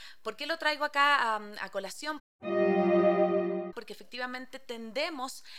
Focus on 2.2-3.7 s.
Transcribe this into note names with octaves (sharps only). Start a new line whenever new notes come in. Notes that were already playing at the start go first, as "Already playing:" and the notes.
F#3 G3 F4 G4 D#5